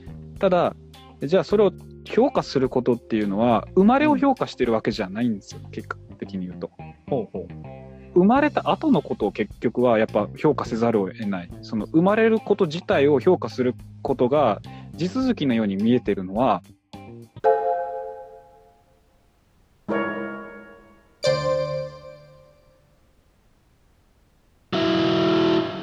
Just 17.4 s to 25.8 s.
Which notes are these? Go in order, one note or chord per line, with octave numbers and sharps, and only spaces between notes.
A4 C5 F5 G#5
G#3 E4 A#4 C#5
D2 C5 D5 D7
F#3 E4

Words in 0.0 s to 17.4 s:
ただ、じゃあそれを評価することっていうのは、生まれを評価してるわけじゃないんですよ、結果的に言うと。ほうほう。生まれた後のことを結局はやっぱ評価せざるを得ない。その生まれること自体を評価することが地続きのように見えてるのは、